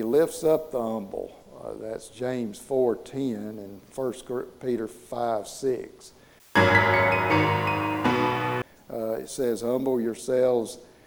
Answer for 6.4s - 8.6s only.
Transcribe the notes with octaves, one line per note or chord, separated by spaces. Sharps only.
G#1 F#2 F#3 G#6
B6
C#7
D#7
G#1 G#2 D#3 C#7
D#7
B1 B2 B3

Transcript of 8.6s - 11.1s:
Uh, it says, humble yourselves